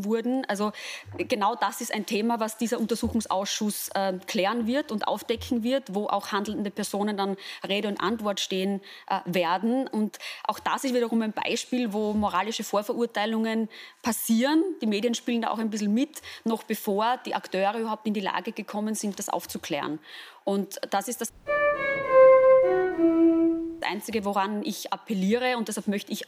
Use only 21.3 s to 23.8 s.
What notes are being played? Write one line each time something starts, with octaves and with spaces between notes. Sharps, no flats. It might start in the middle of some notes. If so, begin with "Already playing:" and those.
D5
C#5
C5
F#4
E4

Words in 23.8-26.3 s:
Einzige, woran ich appelliere. Und deshalb möchte ich